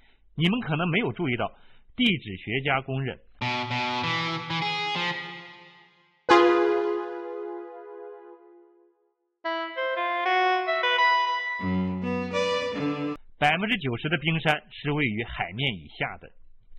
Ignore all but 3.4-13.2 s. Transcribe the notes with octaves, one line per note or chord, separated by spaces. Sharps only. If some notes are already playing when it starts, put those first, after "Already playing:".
B2
B2
E3
E3
G#4
F3
F4 G#4 B4
E4
C5
F4
F#4
E5
B4
B5
B5
F#2
B3
B4 D5
D3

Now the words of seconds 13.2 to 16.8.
百分之九十的冰山是位于海面以下的。